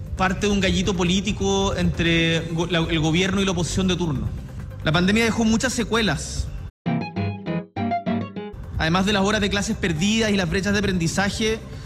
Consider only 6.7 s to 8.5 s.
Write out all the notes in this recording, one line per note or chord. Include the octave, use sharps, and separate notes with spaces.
C3 E3 A#3 G5
G#5
G2 E3 G#3 G#5
F2 E3 G#3
G2 G3 A#3 G5
F5
G#2 G3 A#3 E5
C#5
G#3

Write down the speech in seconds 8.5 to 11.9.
Además de las horas de clases perdidas y las brechas de aprendizaje,